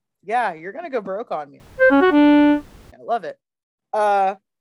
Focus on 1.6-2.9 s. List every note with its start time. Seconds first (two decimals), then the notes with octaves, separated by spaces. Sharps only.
1.80 C5
1.91 C#4
2.01 F#4
2.12 D4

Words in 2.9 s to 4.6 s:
I love it. Uh,